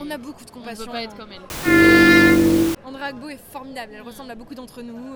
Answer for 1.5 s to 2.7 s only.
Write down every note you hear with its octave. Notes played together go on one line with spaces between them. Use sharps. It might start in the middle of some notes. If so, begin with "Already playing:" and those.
G1 E4 F4